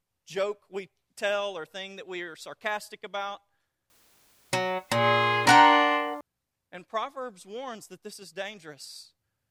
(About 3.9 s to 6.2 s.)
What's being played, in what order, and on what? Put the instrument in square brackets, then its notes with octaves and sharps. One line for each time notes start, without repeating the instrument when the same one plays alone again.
[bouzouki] F#3
[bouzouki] A#2 [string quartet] G#4 C6
[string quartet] D4 C6 [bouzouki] A#4 F#5 G5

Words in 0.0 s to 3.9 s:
joke we tell or thing that we are sarcastic about.